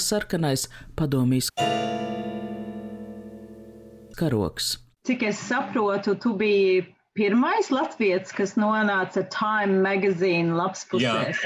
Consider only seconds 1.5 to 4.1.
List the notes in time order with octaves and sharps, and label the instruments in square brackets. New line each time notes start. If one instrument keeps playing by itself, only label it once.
[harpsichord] C#2 A2 B4 F5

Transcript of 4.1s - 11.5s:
karoks. Cik es saprotu, tu biji pirmais latviečs, kas nonāca Time magazine lapspusēs